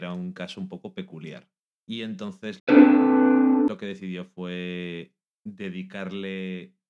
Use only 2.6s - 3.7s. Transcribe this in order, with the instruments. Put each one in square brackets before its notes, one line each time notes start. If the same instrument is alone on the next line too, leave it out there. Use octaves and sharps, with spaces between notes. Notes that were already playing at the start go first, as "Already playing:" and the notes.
[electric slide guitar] C4 D4 A4 B4